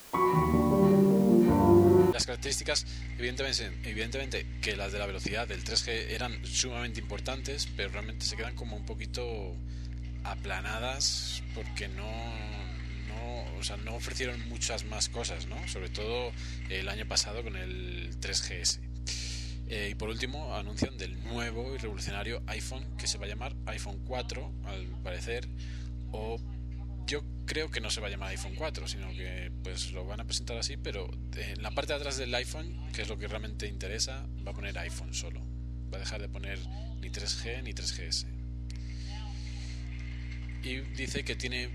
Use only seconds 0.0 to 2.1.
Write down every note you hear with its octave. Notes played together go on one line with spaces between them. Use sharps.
F#3 B5 C#6
D#2
D3
G3
G3
A#3
F3
G1
F3
F#3